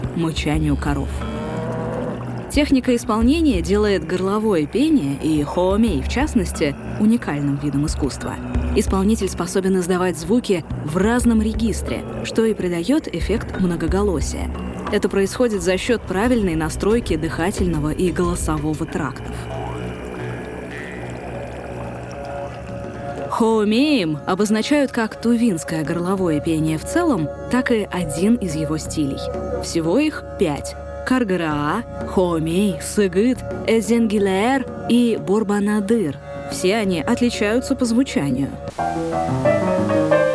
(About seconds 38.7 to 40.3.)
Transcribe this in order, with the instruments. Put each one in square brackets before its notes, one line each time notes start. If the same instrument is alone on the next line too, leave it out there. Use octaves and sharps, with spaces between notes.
[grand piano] E2 F5 G5
E3
E2 E5 F#5
C3
G#2 D5 E5
F#3
C#5 D#5
G#2
C#5 D#5
D#3
C5 D5